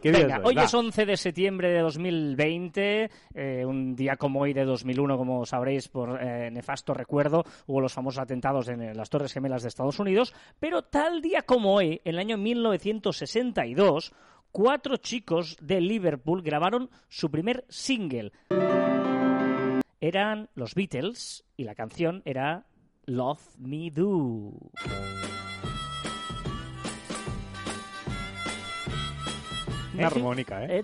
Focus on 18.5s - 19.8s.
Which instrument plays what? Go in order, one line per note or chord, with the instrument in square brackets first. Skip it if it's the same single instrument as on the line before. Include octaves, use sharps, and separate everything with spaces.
[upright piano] F#3 D5
E5
C3 D5
C3
C4
C4
C3
C3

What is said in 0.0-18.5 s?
¿Qué día Venga, es hoy es 11 de septiembre de 2020, eh, un día como hoy de 2001, como sabréis por eh, nefasto recuerdo, hubo los famosos atentados en eh, las Torres Gemelas de Estados Unidos, pero tal día como hoy, en el año 1962, cuatro chicos de Liverpool grabaron su primer single.